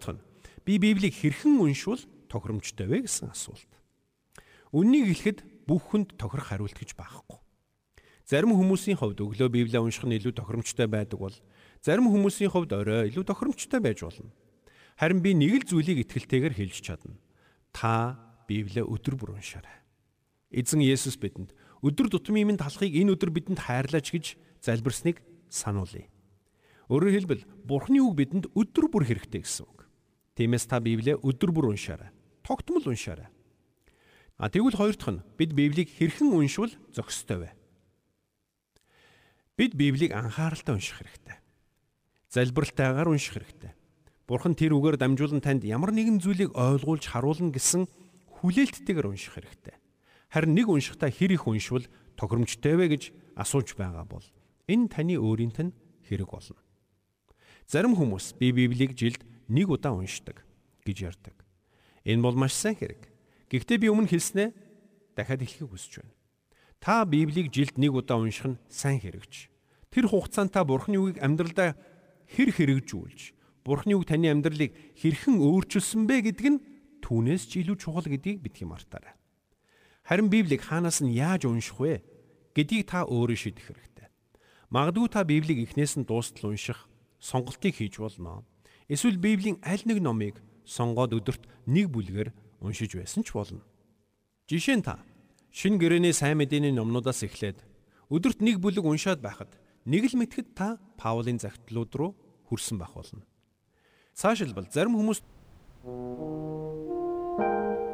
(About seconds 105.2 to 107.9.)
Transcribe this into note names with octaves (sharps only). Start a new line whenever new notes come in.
B2
D#3
F4
G#3 A#4 G5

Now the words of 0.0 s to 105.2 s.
дахь нь би Библийг хэрхэн уншвал тохиромжтой вэ гэсэн асуулт. Үннийг хэлэхэд бүх хүнд тохирох хариулт гэж байхгүй. Зарим хүмүүсийн хувьд өглөө Библийг унших нь илүү тохиромжтой байдаг бол зарим хүмүүсийн хувьд орой илүү тохиромжтой байж болно. Харин би нэг л зүйлийг итгэлтэйгээр хэлж чадна. Та Библийг өдөр бүр уншаарай. Эзэн Есүс бидэнд өдөр тутмын минь талахыг энэ өдөр бидэнд хайрлаач гэж залбирсныг сануулъя. Өөрөөр хэлбэл Бурхны үг бидэнд өдөр бүр хэрэгтэй гэсэн үг. Тиймээс та Библийг өдөр бүр уншаарай. Тогтмол уншаарай. А тэгвэл хоёр дахь нь бид Библийг хэрхэн уншвал зохистой вэ? Бид Библийг анхааралтай унших хэрэгтэй. Залбиралтайгаар унших хэрэгтэй. Бурхан тэр үгээр дамжуулан танд ямар нэгэн зүйлийг ойлгуулж харуулна гэсэн хүлээлттэйгээр унших хэрэгтэй. Харин нэг уншихтаа хэр их уншвал тохиромжтой вэ гэж асууж байгаа бол энэ таны өөрийнт нь хэрэг болно. Зарим хүмүүс би Библийг жилд нэг удаа уншдаг гэж ярьдаг. Энэ бол маш сайн хэрэг. Гэхдээ би өмнө хэлснээ дахиад хэлхийг хүсэж байна. Та Библийг жилд нэг удаа унших нь сайн хэрэгч. Тэр хугацаанд та Бурхны үгийг амьдралдаа хэр хэрэгжүүлж, Бурхны үг таны амьдралыг хэрхэн өөрчилсөн бэ гэдг нь түүнээс ч илүү чухал гэдгийг битгий мартаарай. Харин Библийг хаанаас нь яаж унших вэ гэдгийг та өөрөө шийдэх хэрэгтэй. Магадгүй та Библийг эхнээс нь дуустал унших сонголтыг хийж болно. Эсвэл Библийн аль нэг номыг сонгоод өдөрт нэг бүлгээр уншиж байсан ч болно. Жишээ нь та Шин гэрээний сайн мэдээний номнуудаас эхлээд өдөрт нэг бүлэг уншаад байхад нэг л мэтгэд та Паулийн загтлууд руу хүрсэн байх болно. Цаашилбал зарим хүмүүс